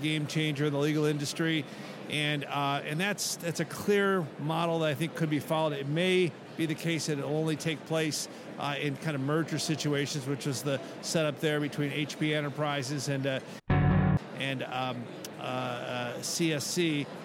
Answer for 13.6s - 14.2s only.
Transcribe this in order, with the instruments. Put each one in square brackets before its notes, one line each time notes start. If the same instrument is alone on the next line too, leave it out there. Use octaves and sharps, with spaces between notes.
[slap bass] G#1 F#2 D3 F#3
D#3 F#3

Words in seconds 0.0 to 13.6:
game changer in the legal industry, and uh, and that's that's a clear model that I think could be followed. It may be the case that it will only take place uh, in kind of merger situations, which was the setup there between HP Enterprises and uh,